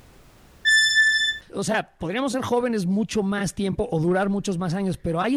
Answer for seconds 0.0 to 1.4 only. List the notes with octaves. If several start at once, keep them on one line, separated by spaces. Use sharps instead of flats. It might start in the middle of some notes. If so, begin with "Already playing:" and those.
A6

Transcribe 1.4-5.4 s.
O sea, podríamos ser jóvenes mucho más tiempo o durar muchos más años, pero ¿hay